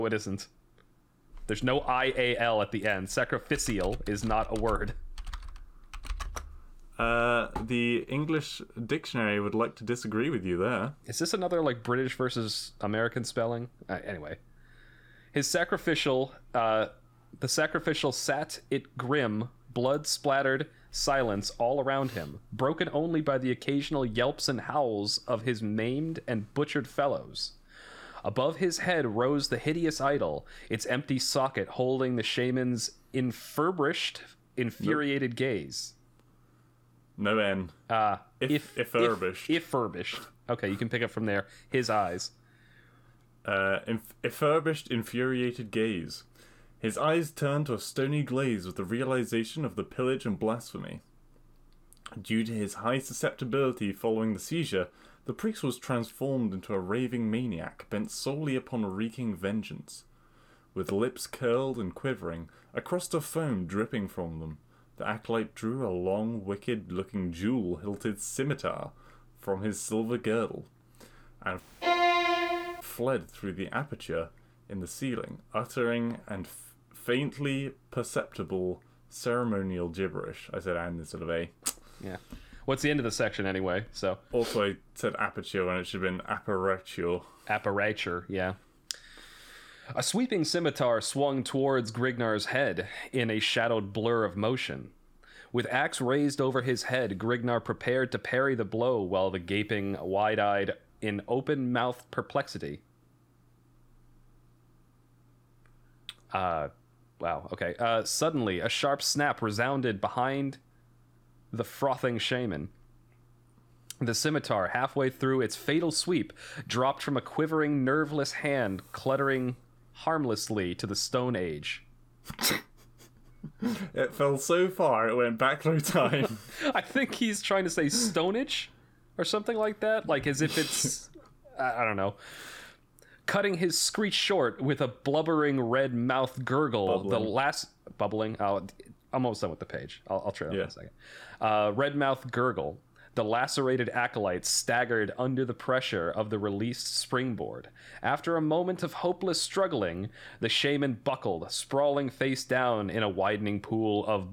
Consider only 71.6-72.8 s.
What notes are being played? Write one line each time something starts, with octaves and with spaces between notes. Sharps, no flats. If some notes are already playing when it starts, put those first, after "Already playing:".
F4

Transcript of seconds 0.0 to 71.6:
it isn't. There's no I A L at the end. Sacrificial is not a word. Uh, the English dictionary would like to disagree with you there. Is this another like British versus American spelling? Uh, anyway, his sacrificial, uh, the sacrificial sat it grim, blood splattered silence all around him, broken only by the occasional yelps and howls of his maimed and butchered fellows. Above his head rose the hideous idol, its empty socket holding the shaman's infurbished infuriated gaze. No N. Uh, If- if, furbished. If, furbished. Okay, you can pick up from there. His eyes. Uh, inf- effurbished, infuriated gaze. His eyes turned to a stony glaze with the realization of the pillage and blasphemy. Due to his high susceptibility following the seizure, the priest was transformed into a raving maniac bent solely upon wreaking vengeance. With lips curled and quivering, a crust of foam dripping from them, the acolyte drew a long, wicked looking jewel hilted scimitar from his silver girdle and